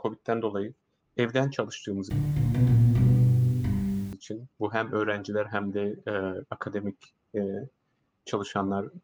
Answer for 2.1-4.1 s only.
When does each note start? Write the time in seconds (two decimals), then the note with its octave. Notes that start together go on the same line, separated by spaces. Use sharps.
2.11 D3
2.36 A#2
2.54 C2 B2
2.67 A#2 C4
2.95 G2 B2
3.64 G2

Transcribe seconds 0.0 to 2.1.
Covid'den dolayı evden çalıştığımız